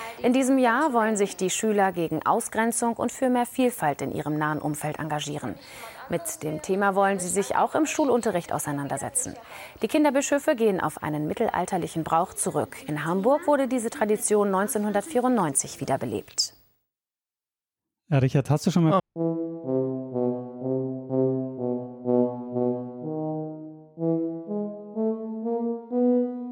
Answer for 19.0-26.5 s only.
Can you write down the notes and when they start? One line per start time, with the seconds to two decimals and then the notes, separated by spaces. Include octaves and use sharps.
19.16 E3
19.65 C3
20.13 B2
20.61 C3
21.10 C3
21.58 B2
22.06 B2
22.54 B2
23.02 D#3
23.99 E3
24.48 G#3
24.96 A3
25.44 A#3
25.92 B3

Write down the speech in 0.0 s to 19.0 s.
In diesem Jahr wollen sich die Schüler gegen Ausgrenzung und für mehr Vielfalt in ihrem nahen Umfeld engagieren. Mit dem Thema wollen sie sich auch im Schulunterricht auseinandersetzen. Die Kinderbischöfe gehen auf einen mittelalterlichen Brauch zurück. In Hamburg wurde diese Tradition 1994 wiederbelebt. Ja, Richard, hast du schon mal oh.